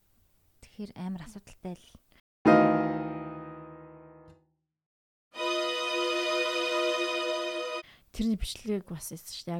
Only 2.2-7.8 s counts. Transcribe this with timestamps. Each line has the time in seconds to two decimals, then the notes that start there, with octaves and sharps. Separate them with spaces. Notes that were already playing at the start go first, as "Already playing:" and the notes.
2.45 D2 D#3 E3 D#4 D#5 F5
5.36 F4 B4 D#5 D#6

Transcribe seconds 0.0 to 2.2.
Тэгэхээр амар асуудалтай л